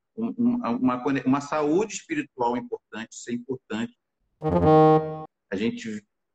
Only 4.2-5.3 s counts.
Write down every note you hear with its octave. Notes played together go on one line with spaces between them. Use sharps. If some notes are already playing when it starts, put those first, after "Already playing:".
D#3
F2
F3
F2
D#3